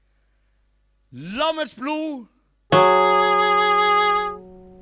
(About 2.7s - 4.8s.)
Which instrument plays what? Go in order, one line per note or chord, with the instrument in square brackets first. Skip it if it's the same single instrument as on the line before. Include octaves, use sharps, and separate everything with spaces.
[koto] F#3 [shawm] G#4